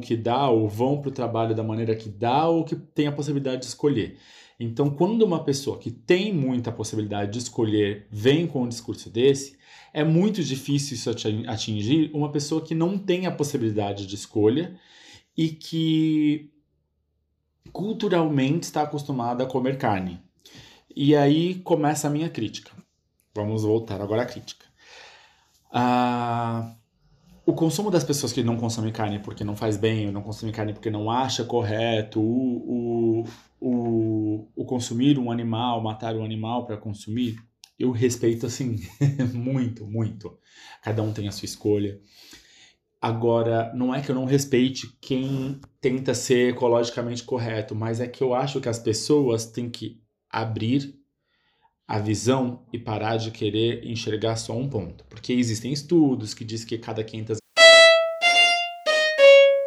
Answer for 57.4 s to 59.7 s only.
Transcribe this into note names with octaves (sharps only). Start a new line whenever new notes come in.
E5
F5
D#5
C#5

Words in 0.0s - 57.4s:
que dá ou vão para o trabalho da maneira que dá ou que tem a possibilidade de escolher. Então, quando uma pessoa que tem muita possibilidade de escolher vem com um discurso desse, é muito difícil isso atingir uma pessoa que não tem a possibilidade de escolha e que culturalmente está acostumada a comer carne. E aí começa a minha crítica. Vamos voltar agora à crítica. Ah, o consumo das pessoas que não consomem carne porque não faz bem, ou não consomem carne porque não acha correto, o, o, o, o consumir um animal, matar um animal para consumir, eu respeito assim muito, muito. Cada um tem a sua escolha. Agora, não é que eu não respeite quem tenta ser ecologicamente correto, mas é que eu acho que as pessoas têm que abrir a visão e parar de querer enxergar só um ponto. Porque existem estudos que dizem que cada 500